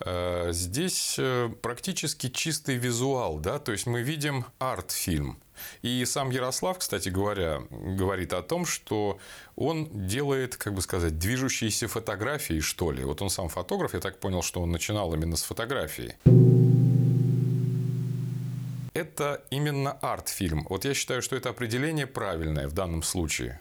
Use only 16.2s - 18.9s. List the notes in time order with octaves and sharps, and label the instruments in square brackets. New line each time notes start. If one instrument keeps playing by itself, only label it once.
[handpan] B2 D3 D#3 F3 C4